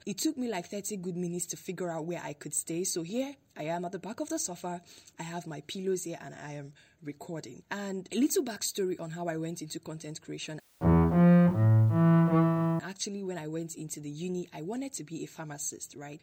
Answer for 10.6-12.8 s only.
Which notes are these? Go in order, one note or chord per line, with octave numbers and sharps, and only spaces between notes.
E2
F3
A2
E3
E3